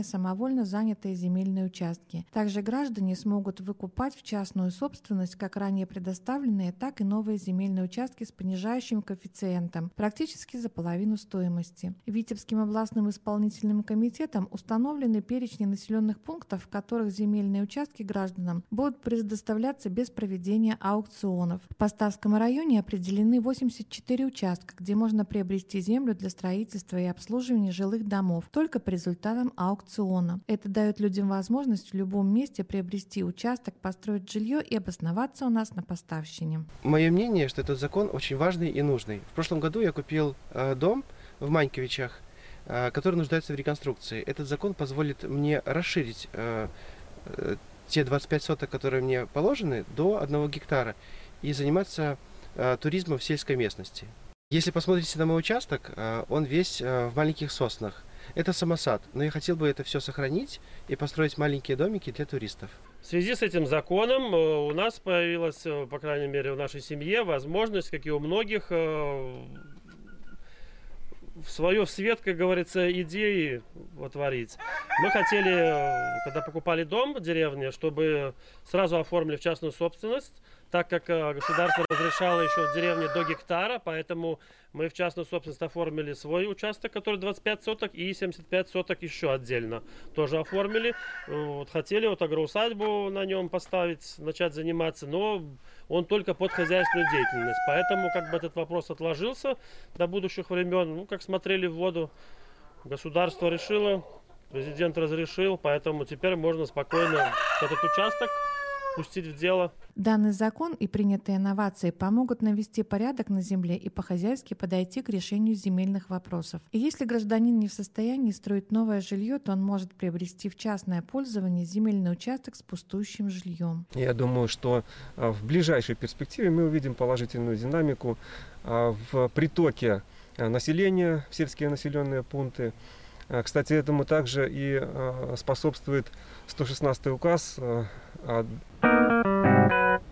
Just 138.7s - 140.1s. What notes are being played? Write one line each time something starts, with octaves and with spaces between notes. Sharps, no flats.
A#3 B3 D#4 A#4
A#3
G3
G#2 C3 G3 C4 F#4
F#3 B4